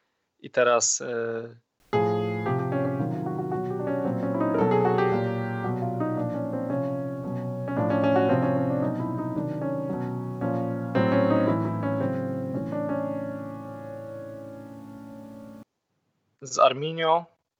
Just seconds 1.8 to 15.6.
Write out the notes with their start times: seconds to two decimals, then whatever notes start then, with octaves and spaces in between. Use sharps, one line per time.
1.93 A2 F3 G#4
2.45 C3 F3 G4
2.59 G4
2.72 C#4
2.85 C#4
2.99 C3 D#3 F#3 F4
3.13 F4
3.26 F#4
3.39 F#4
3.52 B2 F#3 F#4
3.70 G4
3.79 D4
3.87 C#4
4.05 A#2 F#3 C4
4.23 C#4
4.34 E4
4.40 D#4
4.54 A#4
4.58 B2 F#3 A4
4.71 G#4
4.85 F#4
4.98 G4
5.12 A#2 F#3
5.64 B2 F#3 F#4
5.82 F4
6.00 D#4
6.17 A#2 F3 D4
6.34 C#4
6.53 C4
6.70 C3 F3 C#4
7.24 B2 F#3
7.68 C#4
7.76 A2 F3 D4
7.90 C#4
8.04 C#4
8.16 F#4
8.29 C3 F3 C4
8.42 C#4
8.56 C#4
8.70 D4
8.82 B2 F#3 D#4
9.00 E4
9.18 D#4
9.35 C3 D#3 F#3 D4
9.62 C#4
9.89 B2 F#3
10.41 A#2 F3 C#4
10.95 A2 F#3 C4
11.12 C#4
11.30 D#4
11.47 A2 E3 E4
11.65 E4
11.83 C#4
12.00 C#3 F#3 C4
12.53 A2 E3 C#4
12.72 D4
12.89 C#4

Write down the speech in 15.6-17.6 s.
z Arminią